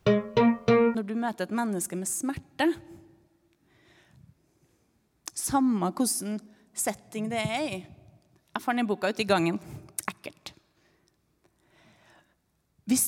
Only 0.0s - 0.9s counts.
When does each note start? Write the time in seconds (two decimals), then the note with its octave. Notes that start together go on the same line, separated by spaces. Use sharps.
0.06 G#3
0.37 A#3
0.68 A#3